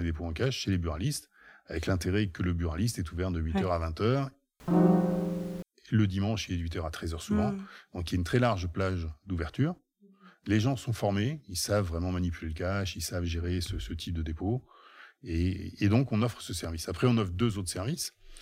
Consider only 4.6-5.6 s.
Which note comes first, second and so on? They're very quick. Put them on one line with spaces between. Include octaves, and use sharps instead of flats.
F3 D#4 F#4 G3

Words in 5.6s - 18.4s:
Le dimanche, il est de 8h à 13h souvent. Mhm. Donc, il y a une très large plage d'ouverture. Les gens sont formés, ils savent vraiment manipuler le cash, ils savent gérer ce, ce type de dépôt. Et, et donc, on offre ce service. Après, on offre deux autres services.